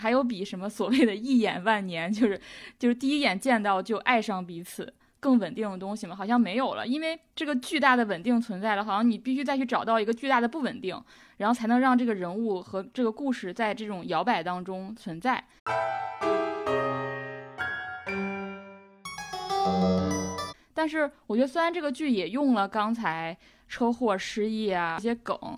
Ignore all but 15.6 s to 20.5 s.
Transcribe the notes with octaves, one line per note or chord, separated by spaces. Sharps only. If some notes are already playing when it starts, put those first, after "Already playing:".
E5 F#5 G5 A5 B5 E6
E4 G4 G#4 E5 G5 D6
C3 G#4 C#5 D#5
F#5 F6 G#6
G3 D7
C#6
G#5
F#4
G4
F#2
F#2
D2
B5
D5